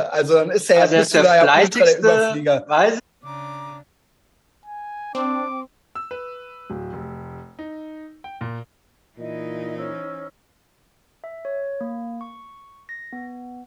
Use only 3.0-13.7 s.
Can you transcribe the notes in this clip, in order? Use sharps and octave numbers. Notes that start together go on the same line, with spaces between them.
C#3 D4 A#5 D6
G#5
C4 D4 D6
E6
B4
D1
F1
D#4
G5
A#2
A#2 E3 D#4 E4 D#5
C#4 C5 E6
E5
C#5
A#3
C#6
A#6
B3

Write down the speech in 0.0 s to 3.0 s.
also dann ist er ja, Also er bist der ja fleißigste, Überflieger weiß